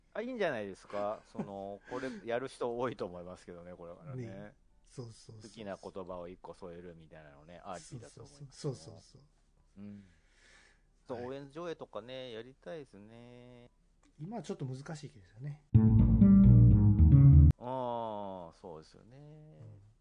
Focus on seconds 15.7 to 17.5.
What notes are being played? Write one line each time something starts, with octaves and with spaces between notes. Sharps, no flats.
A2
G#1
A1
G3
A#1
G#2
D#2
C#3
D#2